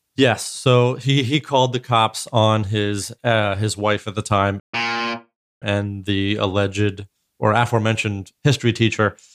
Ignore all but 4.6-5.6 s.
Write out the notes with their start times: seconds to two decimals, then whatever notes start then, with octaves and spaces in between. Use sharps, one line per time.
4.74 A#2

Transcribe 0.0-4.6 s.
Yes, so he he called the cops on his uh, his wife at the time